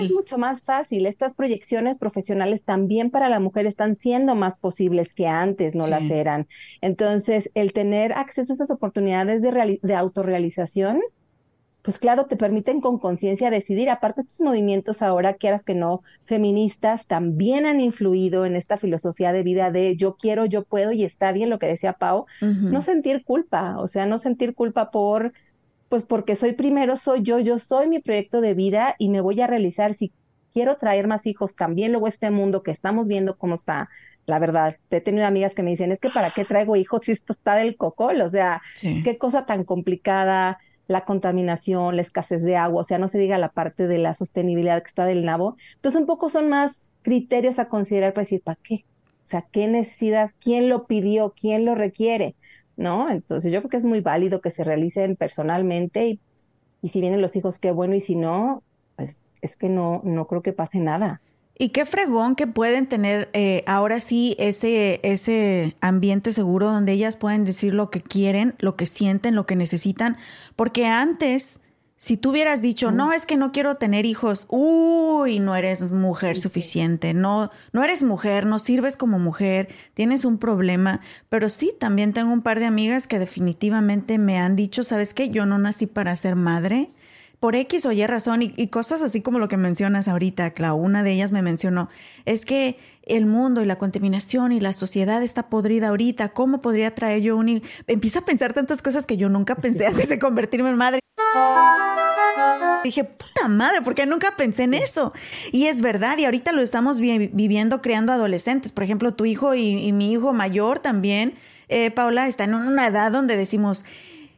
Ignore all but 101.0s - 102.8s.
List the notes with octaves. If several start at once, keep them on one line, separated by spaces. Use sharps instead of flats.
A4
C4
E4
G4
E5
G#4
C#4
F4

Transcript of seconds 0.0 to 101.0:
es mucho más fácil. Estas proyecciones profesionales también para la mujer están siendo más posibles que antes no las eran. Entonces, el tener acceso a estas oportunidades de, de autorrealización, pues claro, te permiten con conciencia decidir. Aparte, estos movimientos ahora, quieras que no, feministas, también han influido en esta filosofía de vida de yo quiero, yo puedo y está bien lo que decía Pau, no sentir culpa, o sea, no sentir culpa por, pues porque soy primero, soy yo, yo soy mi proyecto de vida y me voy a realizar. Si quiero traer más hijos, también luego este mundo que estamos viendo cómo está la verdad, he tenido amigas que me dicen, es que para qué traigo hijos si esto está del cocol, o sea, qué cosa tan complicada, la contaminación, la escasez de agua, o sea, no se diga la parte de la sostenibilidad que está del nabo. Entonces, un poco son más criterios a considerar para decir, ¿para qué? O sea, ¿qué necesidad? ¿Quién lo pidió? ¿Quién lo requiere? ¿No? Entonces, yo creo que es muy válido que se realicen personalmente y, y si vienen los hijos, qué bueno, y si no, pues es que no, no creo que pase nada. Y qué fregón que pueden tener eh, ahora sí ese, ese ambiente seguro donde ellas pueden decir lo que quieren, lo que sienten, lo que necesitan, porque antes Si tú hubieras dicho, no, es que no quiero tener hijos, uy, no eres mujer suficiente, no, no eres mujer, no sirves como mujer, tienes un problema. Pero sí, también tengo un par de amigas que definitivamente me han dicho, ¿sabes qué? Yo no nací para ser madre por X o Y razón y, cosas así como lo que mencionas ahorita, Clau, una de ellas me mencionó, es que el mundo y la contaminación y la sociedad está podrida ahorita, ¿cómo podría traer yo un... Empieza a pensar tantas cosas que yo nunca pensé antes de convertirme en madre.